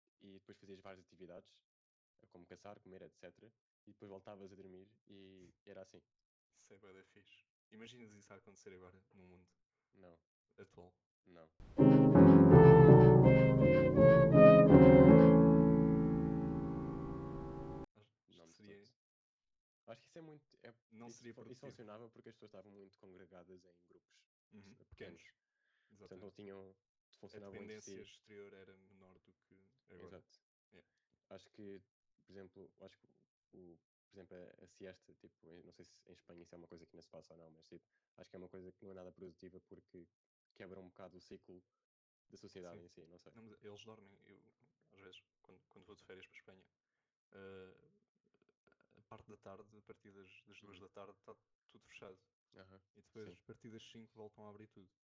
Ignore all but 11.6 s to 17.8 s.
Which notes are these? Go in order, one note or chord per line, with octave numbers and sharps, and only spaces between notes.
C3 D#3 G#3 C4 C#4
F#2 E3 G#3 C4 C#4
C#2 C3 E3 A4
C2 C3 D#3 F#3
C3 D#3 G#3 C4 D#4 C5
F#2 D#3 F#3 A3 C5
C#2 C3 E3 A3 C#5
C#3 E3 G#3 C4 D#4 D#5
D#2 C#3 F#3 C4 C5
E3 A3 C#4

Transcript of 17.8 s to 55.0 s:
Acho não seria, Acho que isso é muito. É, não isso, seria produtivo. Isso funcionava porque as pessoas estavam muito congregadas em grupos uhum, pequenos. pequenos. Portanto, não tinham. A dependência si. exterior era menor do que agora. Exato. Yeah. Acho que, por exemplo, acho que o, por exemplo, a, a siesta, tipo, não sei se em Espanha isso é uma coisa que não se passa ou não, mas tipo, acho que é uma coisa que não é nada produtiva porque quebra um bocado o ciclo da sociedade Sim. em si, não sei. Não, eles dormem, eu, às vezes, quando, quando vou de férias para a Espanha, uh, a parte da tarde, a partir das, das duas uhum. da tarde, está tudo fechado. Uhum. E depois, Sim. a partir das 5, voltam a abrir tudo.